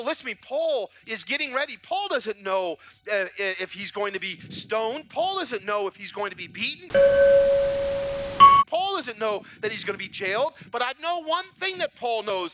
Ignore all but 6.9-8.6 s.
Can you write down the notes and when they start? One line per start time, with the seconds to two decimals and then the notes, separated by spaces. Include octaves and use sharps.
6.95 C#5
8.40 C#6